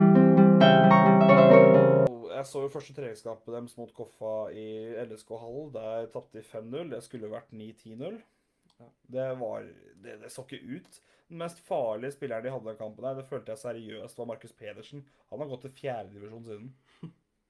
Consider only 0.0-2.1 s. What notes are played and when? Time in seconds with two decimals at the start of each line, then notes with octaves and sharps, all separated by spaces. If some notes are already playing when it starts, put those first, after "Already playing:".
Already playing: E3 G3 E4 G5
0.15 C4
0.37 G3
0.60 C#3 E5 G5
0.83 G3
0.90 A#5 C#6
1.06 G3
1.20 E5
1.28 C#3 C#5
1.37 C5 E5
1.49 C4 A#4 C#5
1.74 C#3